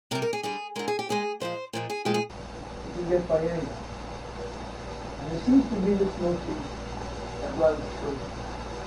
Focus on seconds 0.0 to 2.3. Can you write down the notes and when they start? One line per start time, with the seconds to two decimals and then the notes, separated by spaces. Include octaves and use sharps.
0.11 C3 A#4
0.15 G3
0.22 A#4
0.33 G#4
0.43 D3 G3 G#4
0.76 D3 G#3 A#4
0.88 G#4
0.99 G4
1.09 A#2 G#3 G#4
1.40 A#2 F3 G#3 C5
1.73 A#2 F3 G#3
1.90 G#4
2.05 A#2 F3 G#3 G4
2.14 G#4